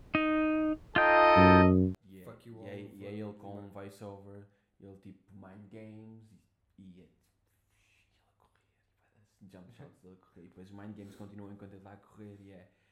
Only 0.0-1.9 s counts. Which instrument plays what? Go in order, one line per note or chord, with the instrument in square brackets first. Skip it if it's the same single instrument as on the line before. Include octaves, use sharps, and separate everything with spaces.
[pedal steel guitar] D#4
[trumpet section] D#4 A4 D#5 [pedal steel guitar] F4 G5
[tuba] F#2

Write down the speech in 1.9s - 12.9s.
E é, Fuck you e é, all, e é ele com um voice-over, ele tipo mind games e, e é tipo. Ele a correr, e vai dar jump shots a correr. E depois os mind games continuam enquanto ele está a correr e é.